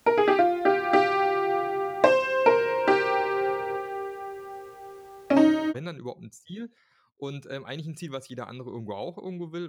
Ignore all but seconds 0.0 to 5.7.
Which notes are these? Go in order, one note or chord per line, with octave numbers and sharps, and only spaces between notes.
A#4
G#4
G4
F4
G4
G4
C5
A#4
G4
C#4
D#4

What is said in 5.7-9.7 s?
wenn dann überhaupt ein Ziel und ähm, eigentlich ein Ziel, was jeder andere irgendwo auch irgendwo will.